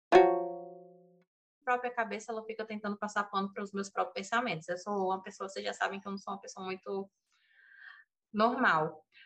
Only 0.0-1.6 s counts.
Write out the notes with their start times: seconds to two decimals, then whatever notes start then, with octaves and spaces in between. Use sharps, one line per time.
0.12 F3 F#3 F#4